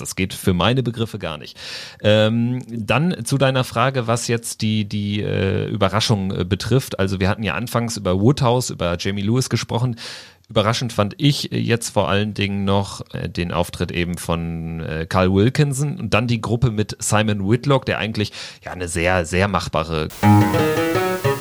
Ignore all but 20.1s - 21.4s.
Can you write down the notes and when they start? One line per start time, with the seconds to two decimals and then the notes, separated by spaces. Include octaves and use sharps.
20.23 G#2
20.41 F#2
20.54 E3
20.59 D#3
20.77 E3
20.95 F#3
21.24 C#3